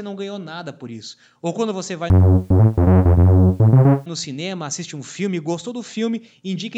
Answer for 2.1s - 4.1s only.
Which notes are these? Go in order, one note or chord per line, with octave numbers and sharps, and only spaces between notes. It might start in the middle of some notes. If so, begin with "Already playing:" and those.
Already playing: F#2
F#2
A2
F2
F#2
F2
F2
F#2
A2
C3
C#3